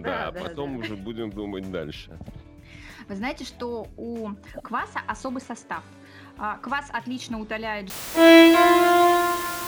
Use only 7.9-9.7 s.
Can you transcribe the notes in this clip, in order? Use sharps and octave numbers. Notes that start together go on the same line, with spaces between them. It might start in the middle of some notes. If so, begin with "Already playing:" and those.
E4
F4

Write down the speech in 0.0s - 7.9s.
да, Да, а потом да. уже будем думать дальше. Вы знаете, что у кваса особый состав. А, Квас отлично утоляет